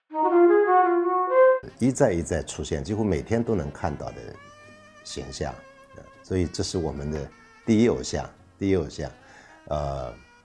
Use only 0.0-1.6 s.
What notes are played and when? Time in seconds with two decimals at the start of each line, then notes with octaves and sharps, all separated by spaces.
0.11 D#4
0.23 F#4
0.29 F4
0.48 G#4
0.65 F#4
0.83 F4
1.01 F#4
1.28 C5